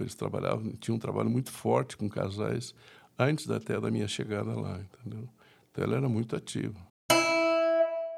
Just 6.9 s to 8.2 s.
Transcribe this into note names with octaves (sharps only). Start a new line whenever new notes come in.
E4